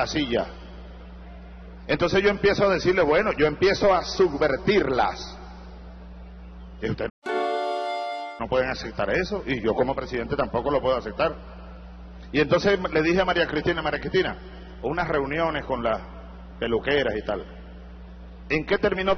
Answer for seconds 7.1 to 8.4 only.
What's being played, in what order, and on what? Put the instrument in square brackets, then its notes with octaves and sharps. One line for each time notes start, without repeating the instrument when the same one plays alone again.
[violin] D4 F5 [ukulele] F#4 A4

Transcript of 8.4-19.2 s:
no pueden aceptar eso, y yo como presidente tampoco lo puedo aceptar. Y entonces le dije a María Cristina, María Cristina, unas reuniones con las peluqueras y tal. ¿En qué terminó